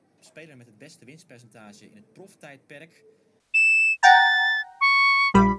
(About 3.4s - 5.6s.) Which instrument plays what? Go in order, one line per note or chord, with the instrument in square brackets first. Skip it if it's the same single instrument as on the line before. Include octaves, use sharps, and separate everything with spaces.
[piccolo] E7
[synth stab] F#5 G5 A#5 [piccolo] A6
[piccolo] C#6
[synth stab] A#1 G3 B5